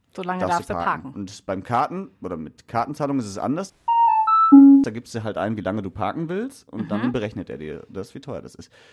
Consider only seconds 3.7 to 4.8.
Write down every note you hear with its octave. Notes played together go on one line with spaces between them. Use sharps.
A#5
A5
E6
C#4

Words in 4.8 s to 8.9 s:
Da gibst du halt ein, wie lange du parken willst und Mhm. dann berechnet er dir das, wie teuer das ist.